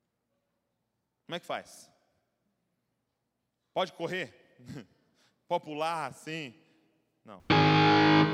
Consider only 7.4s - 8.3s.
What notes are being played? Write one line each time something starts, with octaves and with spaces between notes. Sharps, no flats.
D#3 G#4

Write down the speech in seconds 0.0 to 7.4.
Como é que faz? Pode correr? Pode pular assim?